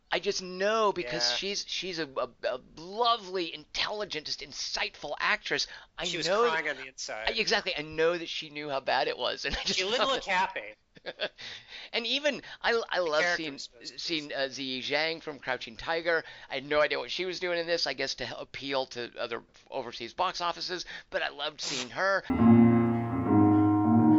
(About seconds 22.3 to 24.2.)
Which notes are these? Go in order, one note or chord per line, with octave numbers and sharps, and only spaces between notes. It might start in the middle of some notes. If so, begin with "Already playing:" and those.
Already playing: F2
A#2
F2
G#2
A#2
D#3